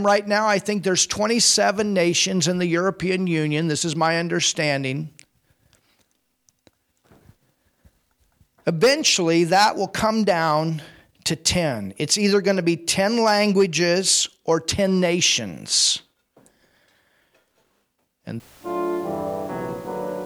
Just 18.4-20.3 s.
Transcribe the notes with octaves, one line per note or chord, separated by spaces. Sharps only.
A2 F#3 D4 F4
E2 G2 D3 E3 G3
A#1 C3 E3 F#3 B3
G#1 D3 F#3 A#3 B4